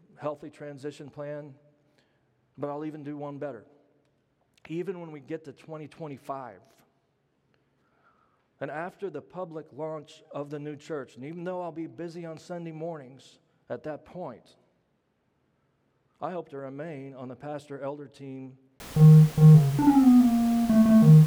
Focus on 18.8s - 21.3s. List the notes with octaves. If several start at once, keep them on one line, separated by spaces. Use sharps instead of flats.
D#3
D#3
C#3
D4
C#4
C4
B3
A#3
A3
A3
D#3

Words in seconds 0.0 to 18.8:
healthy transition plan, but I'll even do one better. Even when we get to 2025, and after the public launch of the new church, and even though I'll be busy on Sunday mornings At that point, I hope to remain on the pastor elder team